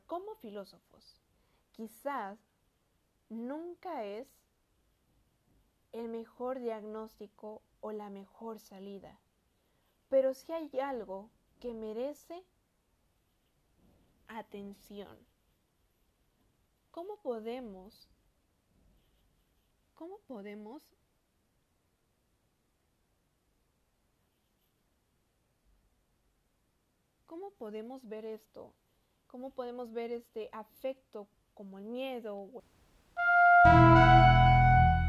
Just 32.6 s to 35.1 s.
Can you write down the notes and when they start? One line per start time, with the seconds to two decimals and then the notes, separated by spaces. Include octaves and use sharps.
33.18 F5
33.65 E1 E4
33.95 F#5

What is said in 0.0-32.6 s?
como filósofos, quizás nunca es el mejor diagnóstico o la mejor salida, pero si hay algo que merece atención. ¿Cómo podemos, cómo podemos ¿Cómo podemos ver esto? ¿Cómo podemos ver este afecto como el miedo o